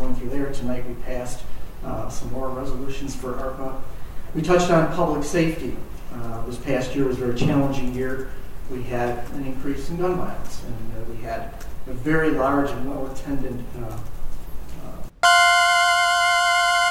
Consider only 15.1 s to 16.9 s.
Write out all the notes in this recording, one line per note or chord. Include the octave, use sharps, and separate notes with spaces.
F5 C6 F#6